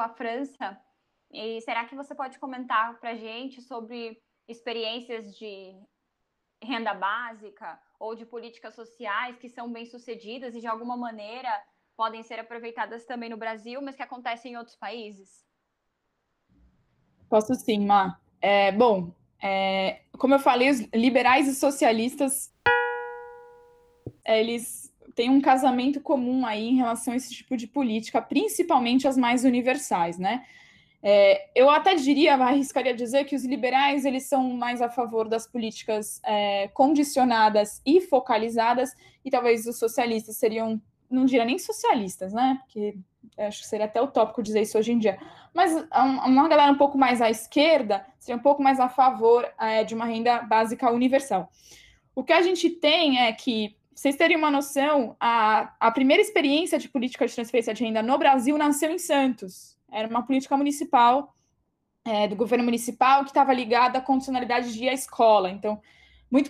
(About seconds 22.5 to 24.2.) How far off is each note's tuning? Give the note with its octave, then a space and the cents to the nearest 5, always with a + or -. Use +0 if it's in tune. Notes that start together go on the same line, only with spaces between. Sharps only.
B4 -45 G#5 +10